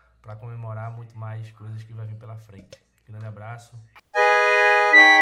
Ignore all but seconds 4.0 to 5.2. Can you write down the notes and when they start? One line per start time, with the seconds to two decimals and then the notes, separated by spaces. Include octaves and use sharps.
4.15 G#4 B4 D#5 G#5
4.93 D#4 G#4 C#5 G5 B6